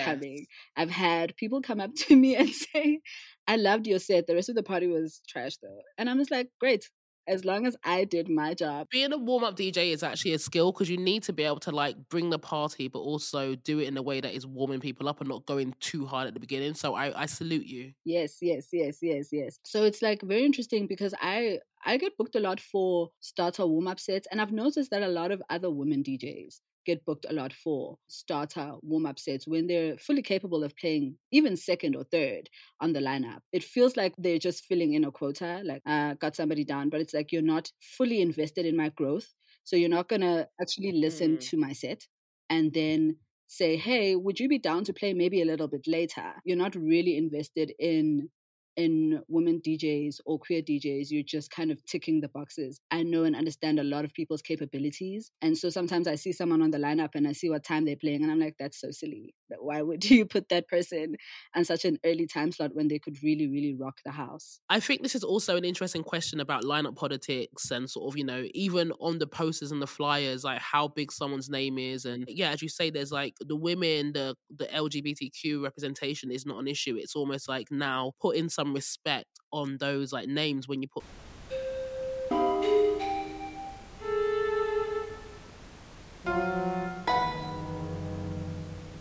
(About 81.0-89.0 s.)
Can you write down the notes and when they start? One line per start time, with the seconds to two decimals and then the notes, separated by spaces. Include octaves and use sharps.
81.50 C5
82.31 D#4 G4 F5 B5
82.62 G#4
82.99 G5
84.01 G#4 A4
86.26 F3 F#3 F4
87.07 F#1 D#3 E3 B4 F#5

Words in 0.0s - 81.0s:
coming. I've had people come up to me and say, I loved your set. The rest of the party was trash though. And I'm just like, great. As long as I did my job. Being a warm up DJ is actually a skill because you need to be able to like bring the party, but also do it in a way that is warming people up and not going too hard at the beginning. So I, I salute you. Yes, yes, yes, yes, yes. So it's like very interesting because I I get booked a lot for starter warm up sets, and I've noticed that a lot of other women DJs get booked a lot for starter warm up sets when they're fully capable of playing even second or third on the lineup. It feels like they're just filling in a quota, like uh, got somebody down, but it's like you're not fully invested in my growth, so you're not gonna actually listen Mm. to my set and then say, hey, would you be down to play maybe a little bit later? You're not really invested in in women DJs or queer DJs, you're just kind of ticking the boxes. I know and understand a lot of people's capabilities. And so sometimes I see someone on the lineup and I see what time they're playing, and I'm like, that's so silly. Why would you put that person on such an early time slot when they could really, really rock the house? I think this is also an interesting question about lineup politics and sort of, you know, even on the posters and the flyers, like how big someone's name is. And yeah, as you say, there's like the women, the the LGBTQ representation is not an issue. It's almost like now put in some respect on those like names when you put